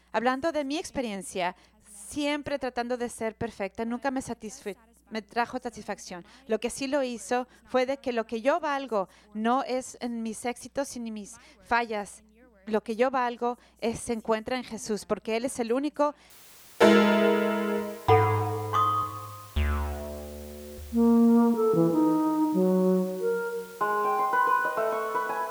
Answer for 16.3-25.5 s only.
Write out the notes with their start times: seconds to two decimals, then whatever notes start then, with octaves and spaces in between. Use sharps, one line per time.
16.80 G#3 E4 A4 A#4
18.08 G#2 A4 F#5 B5
18.73 C6 C#6 D#6
19.56 D2
20.93 A#3
21.56 A4
21.75 E3
21.92 D#4
22.54 F#3
23.21 A#4
23.81 G#3
24.04 G5
24.19 C6
24.33 B4
24.47 B4
24.65 D#5
24.77 A3
24.92 C#6
25.15 B4
25.29 G#5